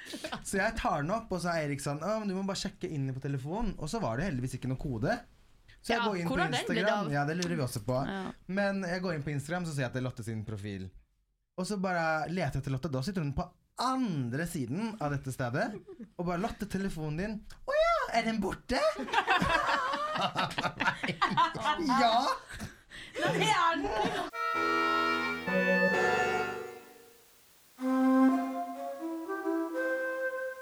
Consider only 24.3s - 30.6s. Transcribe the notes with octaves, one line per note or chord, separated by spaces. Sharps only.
A#4 E5
E2 A#4
F#3 B3 B4 C#5 A5
D2 G2 B2 A4 A#4 F#5
C4
F5
C#5
E4
G4
E4
C5